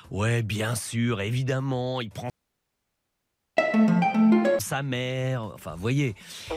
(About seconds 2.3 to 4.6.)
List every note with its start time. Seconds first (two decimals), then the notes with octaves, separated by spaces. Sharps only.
3.58 E5
3.74 A3
3.88 F3
4.02 G5
4.14 A3
4.32 F4
4.45 C#5